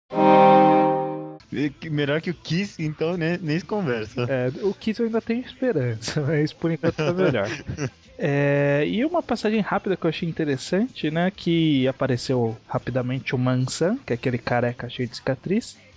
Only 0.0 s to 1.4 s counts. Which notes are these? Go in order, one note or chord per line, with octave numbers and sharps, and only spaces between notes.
D#3 G3 C4 D#4